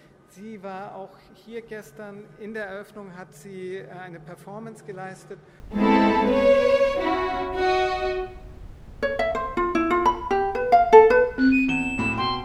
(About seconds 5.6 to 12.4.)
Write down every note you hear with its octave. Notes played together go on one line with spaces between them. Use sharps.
G#3 A3 B3 C4 E4 A4
B4 C#5
C#4 E4 F#4
F#4 D#5
C#5
E5
C5
F4
E4
F4
B5
G4
B4
F5
A4
B4
C4 F#6
D#7
E2 E7 G7
D1 A2 B5
B2 G5 C6